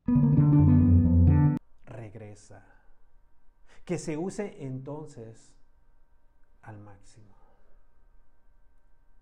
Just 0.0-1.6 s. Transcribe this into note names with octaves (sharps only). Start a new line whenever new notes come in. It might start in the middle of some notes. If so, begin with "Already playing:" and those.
B3
D3
A#3
B3
D3 D4
D4
F#2
B3
F2
F2
D3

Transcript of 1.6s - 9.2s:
regresa. Que se use entonces al máximo.